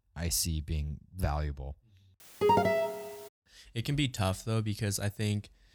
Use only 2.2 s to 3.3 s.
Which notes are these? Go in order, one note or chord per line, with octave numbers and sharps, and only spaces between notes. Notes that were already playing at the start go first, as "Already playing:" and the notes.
G#4
A#5
F5
E5